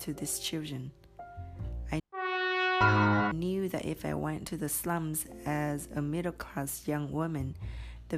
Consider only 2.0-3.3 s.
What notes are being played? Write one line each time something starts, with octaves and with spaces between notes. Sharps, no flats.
F#4
G#2 B5 F6